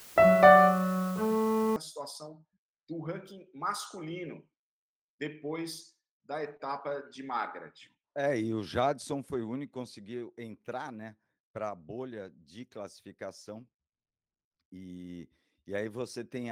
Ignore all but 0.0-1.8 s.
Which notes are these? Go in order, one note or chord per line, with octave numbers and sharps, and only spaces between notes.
F#3 E5
D5 F#5
A3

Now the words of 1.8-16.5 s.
a situação do ranking masculino depois da etapa de Margaret. É, e o Jadson foi o único que conseguiu entrar, né, para a bolha de classificação. E, e aí você tem